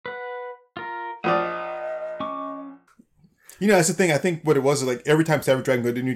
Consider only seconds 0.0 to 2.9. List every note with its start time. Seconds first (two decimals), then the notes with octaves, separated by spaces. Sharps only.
0.06 B4 F#5
0.77 F4 A#4
1.24 A#1 F3 D5 D#6
1.41 D#5
2.20 C#4 C#6 D6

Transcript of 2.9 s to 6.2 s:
you know, that's the thing. I think what it was is like every time Savage Dragon go to a new